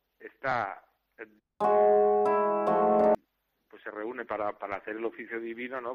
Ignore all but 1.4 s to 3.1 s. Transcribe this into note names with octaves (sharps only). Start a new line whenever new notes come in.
G#3 F#4
E4
F3 G#3 A3 F#4
D4 D#4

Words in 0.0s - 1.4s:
está